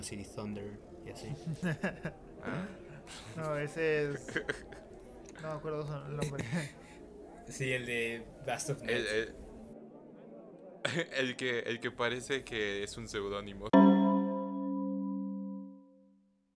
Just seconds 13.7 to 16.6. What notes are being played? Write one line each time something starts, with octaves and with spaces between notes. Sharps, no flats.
G3 C#4 C5 B5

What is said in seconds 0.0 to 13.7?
City Thunder y así. no, ese es. No me acuerdo el nombre. sí, el de Bast of el, el, que, el que parece que es un seudónimo